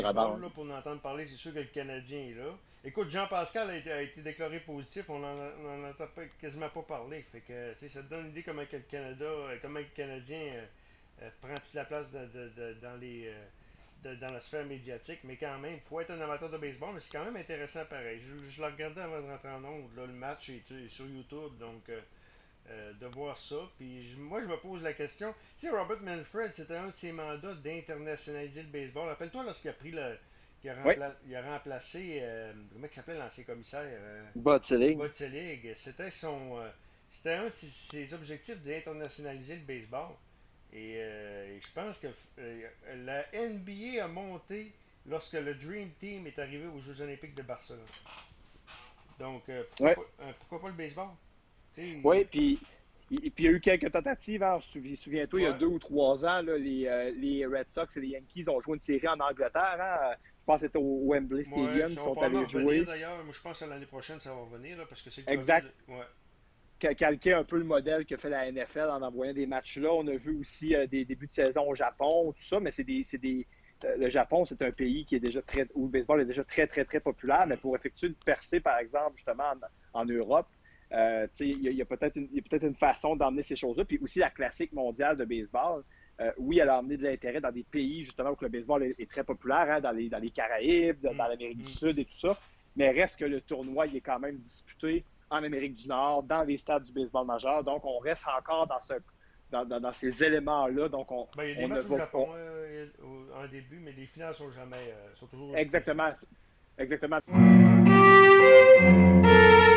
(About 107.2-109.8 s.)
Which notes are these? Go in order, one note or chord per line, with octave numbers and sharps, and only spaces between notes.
A#2 F#3
G4
C5
F2 F#3
A4 A#4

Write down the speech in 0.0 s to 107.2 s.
radar. Pour en entendre parler, c'est sûr que le Canadien est là. Écoute, Jean-Pascal a été, a été, déclaré positif, on n'en entend pas, quasiment pas parler. Fait que, ça te donne une idée comment le Canada, euh, comment le Canadien euh, euh, prend toute la place dans les dans la sphère médiatique, mais quand même, il faut être un amateur de baseball, mais c'est quand même intéressant pareil. Je, je l'ai regardé avant de rentrer en onde, le match est, sur YouTube, donc euh, euh, de voir ça. Puis moi, je me pose la question, tu sais, Robert Manfred, c'était un de ses mandats d'internationaliser le baseball. Rappelle-toi lorsqu'il a pris le... Il a, remplacé, euh, comment il s'appelait l'ancien commissaire euh, Botzelig. C'était son, c'était un de ses objectifs d'internationaliser le baseball. Euh, et je pense que euh, la NBA a monté lorsque le Dream Team est arrivé aux Jeux Olympiques de Barcelone. Donc, euh, pourquoi, pas le baseball? Oui, puis puis il y a eu quelques tentatives. Hein, Souviens-toi, il y a deux ou trois ans, les, les, Red Sox et les Yankees ont joué une série en Angleterre. Hein, je pense que c'était au Wembley Stadium. ils sont allés jouer. D'ailleurs, je pense que l'année prochaine, ça va revenir parce que c'est Exact. Ouais calquer un peu le modèle que fait la NFL en envoyant des matchs là. On a vu aussi euh, des débuts de saison au Japon, tout ça, mais c'est des, des euh, le Japon, c'est un pays qui est déjà très, où le baseball est déjà très, très, très populaire, mais pour effectuer une percée, par exemple, justement, en, Europe, euh, il y a, peut-être une, peut une façon d'emmener ces choses-là. Puis aussi la classique mondiale de baseball. Euh, oui, elle a amené de l'intérêt dans des pays, justement, où le baseball est, très populaire, hein, dans, les, dans les Caraïbes, dans, dans l'Amérique du Sud et tout ça. Mais reste que le tournoi, il est quand même disputé en Amérique du Nord, dans les stades du baseball majeur. Donc, on reste encore dans ce dans, dans, ces éléments-là. Donc, on, ben, il y a des matchs au Japon euh, en début, mais les finales sont jamais euh, sont toujours. Exactement. Exactement.